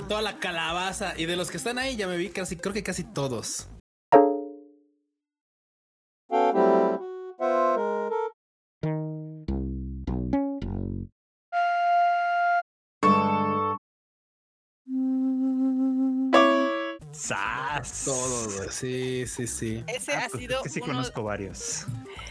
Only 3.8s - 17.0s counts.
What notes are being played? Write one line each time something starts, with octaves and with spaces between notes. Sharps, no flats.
D4 G#4 A4 C#5 F5 A#5
B3 C#4 F#4 A4 F5 G5
F#3 G3 A3 C4 E4 G4
F#4
B3 F4 C5 E5 F#5
G#3 A#4
A4 A#4
D#3
C2
B1
C#4
F#1
F5
G2 D3 G#3 A4 C#6
C4
E4 C#5 D6